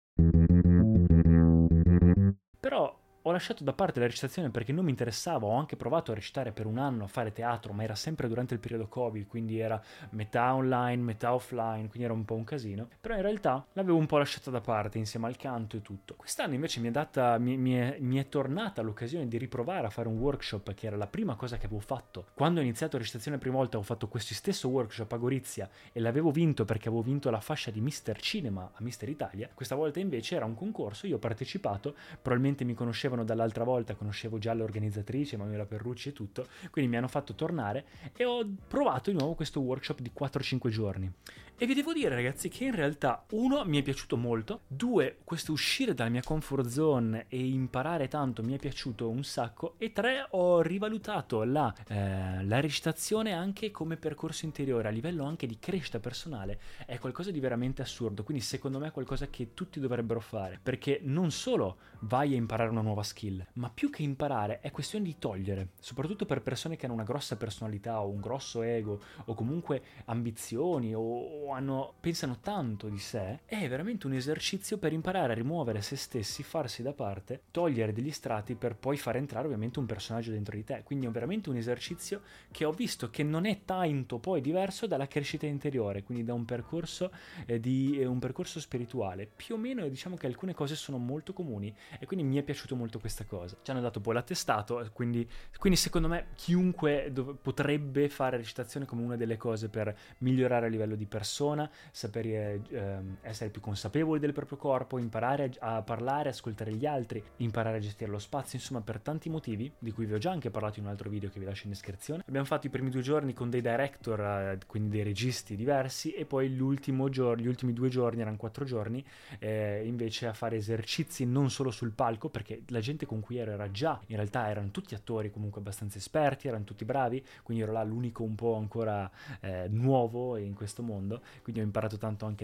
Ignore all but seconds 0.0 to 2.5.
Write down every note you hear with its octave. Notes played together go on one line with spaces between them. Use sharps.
E2
E2
F2
F2
A2
F2
E2
E2
E2
F2
F2
G2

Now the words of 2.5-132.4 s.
Però ho lasciato da parte la recitazione perché non mi interessava, ho anche provato a recitare per un anno, a fare teatro, ma era sempre durante il periodo Covid, quindi era metà online, metà offline, quindi era un po' un casino, però in realtà l'avevo un po' lasciata da parte insieme al canto e tutto. Quest'anno invece mi è, data, mi, mi, è, mi è tornata l'occasione di riprovare a fare un workshop, che era la prima cosa che avevo fatto. Quando ho iniziato la recitazione la prima volta ho fatto questo stesso workshop a Gorizia e l'avevo vinto perché avevo vinto la fascia di Mister Cinema a Mister Italia, questa volta invece era un concorso, io ho partecipato, probabilmente mi conoscevano dall'altra volta, conoscevo già l'organizzatrice, Manuela Perrucci e tutto, quindi mi hanno fatto tornare e ho provato di nuovo questo workshop di 4-5 giorni. E vi devo dire ragazzi che in realtà uno mi è piaciuto molto, due questo uscire dalla mia comfort zone e imparare tanto mi è piaciuto un sacco e tre ho rivalutato la, eh, la recitazione anche come percorso interiore a livello anche di crescita personale è qualcosa di veramente assurdo quindi secondo me è qualcosa che tutti dovrebbero fare perché non solo vai a imparare una nuova skill ma più che imparare è questione di togliere soprattutto per persone che hanno una grossa personalità o un grosso ego o comunque ambizioni o hanno, pensano tanto di sé è veramente un esercizio per imparare a rimuovere se stessi farsi da parte togliere degli strati per poi far entrare ovviamente un personaggio dentro di te quindi è veramente un esercizio che ho visto che non è tanto poi diverso dalla crescita interiore, quindi da un percorso, eh, di, eh, un percorso spirituale. Più o meno diciamo che alcune cose sono molto comuni e quindi mi è piaciuto molto questa cosa. Ci hanno dato poi l'attestato, quindi, quindi secondo me chiunque dov- potrebbe fare recitazione come una delle cose per migliorare a livello di persona, sapere eh, essere più consapevoli del proprio corpo, imparare a, a parlare, ascoltare gli altri, imparare a gestire lo spazio, insomma per tanti motivi di cui vi ho già anche parlato in un altro video che vi lascio in descrizione. Abbiamo fatto i primi due giorni con dei director, eh, quindi dei registi diversi, e poi l'ultimo giorno, gli ultimi due giorni, erano quattro giorni, eh, invece a fare esercizi non solo sul palco, perché la gente con cui ero era già, in realtà erano tutti attori comunque abbastanza esperti, erano tutti bravi, quindi ero là l'unico un po' ancora eh, nuovo in questo mondo, quindi ho imparato tanto anche